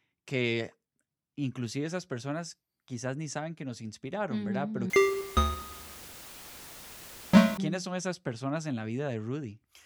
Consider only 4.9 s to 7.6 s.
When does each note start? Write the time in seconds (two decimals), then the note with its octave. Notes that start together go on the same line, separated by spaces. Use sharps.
4.93 G4 C7
5.37 D2 D#6
7.33 F#3 G#3 A3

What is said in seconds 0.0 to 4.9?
que inclusive esas personas quizás ni saben que nos inspiraron, ¿verdad? Pero.